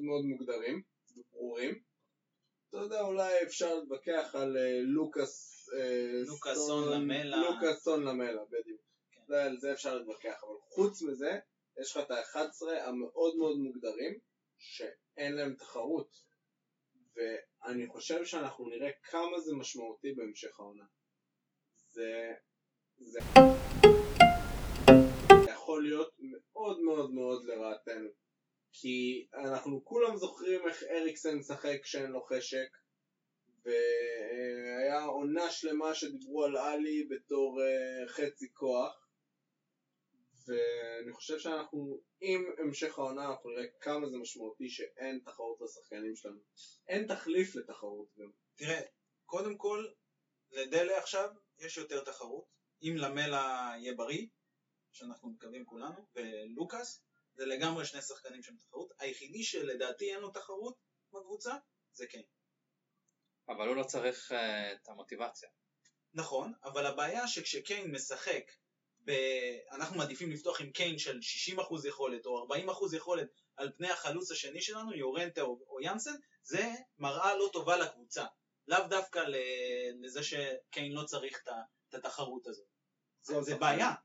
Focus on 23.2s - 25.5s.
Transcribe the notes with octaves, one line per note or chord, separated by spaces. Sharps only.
C4
G#4
F5
C3
G4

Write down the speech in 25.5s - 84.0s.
יכול להיות מאוד מאוד מאוד לרעתנו. כי אנחנו כולם זוכרים איך אריקסן משחק כשאין לו חשק, והיה עונה שלמה שדיברו על עלי בתור אה, חצי כוח, ואני חושב שאנחנו, עם המשך העונה אנחנו נראה כמה זה משמעותי שאין תחרות לשחקנים שלנו. אין תחליף לתחרות גם. תראה, קודם כל, לדלה עכשיו יש יותר תחרות. אם למלה יהיה בריא, שאנחנו מקווים כולנו, ולוקאס, זה לגמרי שני שחקנים שהם תחרות. היחידי שלדעתי אין לו תחרות בקבוצה, זה קיין. אבל הוא לא צריך אה, את המוטיבציה. נכון, אבל הבעיה שכשקיין משחק, ב... אנחנו מעדיפים לפתוח עם קיין של 60% יכולת או 40% יכולת על פני החלוץ השני שלנו, יורנטה או, או יאנסן, זה מראה לא טובה לקבוצה. לאו דווקא. לזה שקיין לא צריך את התחרות הזאת. זה, כל זה שחקן- בעיה.